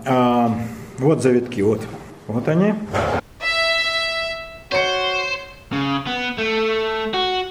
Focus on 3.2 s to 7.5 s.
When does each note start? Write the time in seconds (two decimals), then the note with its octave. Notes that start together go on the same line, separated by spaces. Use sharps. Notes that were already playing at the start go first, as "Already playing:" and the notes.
3.41 E5
4.72 F#4 C5 C#5 C#7
5.72 C#3
6.06 B3
6.38 A3
7.14 F#4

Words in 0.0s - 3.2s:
а, вот завитки, вот. Вот они,